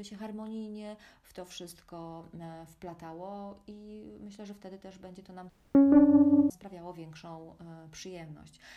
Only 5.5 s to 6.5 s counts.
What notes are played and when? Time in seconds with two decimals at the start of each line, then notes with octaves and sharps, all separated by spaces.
5.75 C#4
5.92 D4